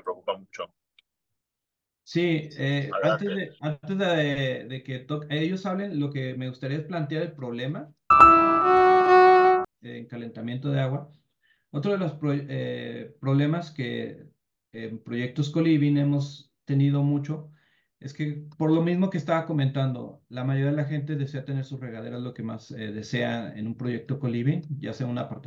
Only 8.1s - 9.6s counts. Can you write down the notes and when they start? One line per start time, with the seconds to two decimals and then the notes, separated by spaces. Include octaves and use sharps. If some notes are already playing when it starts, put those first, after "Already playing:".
Already playing: D6 E6
8.20 E4 E6
8.64 F#4
9.08 F#4